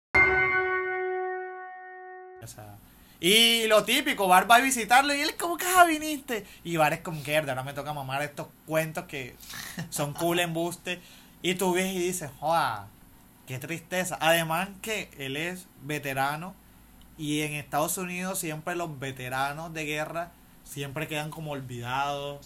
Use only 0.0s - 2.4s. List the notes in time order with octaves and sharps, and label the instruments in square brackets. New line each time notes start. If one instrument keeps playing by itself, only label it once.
[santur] F#4 [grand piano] C7